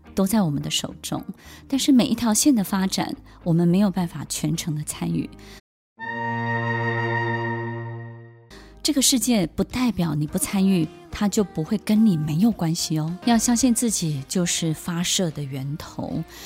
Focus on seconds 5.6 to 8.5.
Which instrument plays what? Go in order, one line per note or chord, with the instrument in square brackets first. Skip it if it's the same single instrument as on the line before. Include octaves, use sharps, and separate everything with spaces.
[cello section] A#2 [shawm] A#5